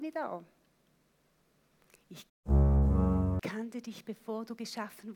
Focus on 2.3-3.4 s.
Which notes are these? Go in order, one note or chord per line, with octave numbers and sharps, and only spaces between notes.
C#2
F#2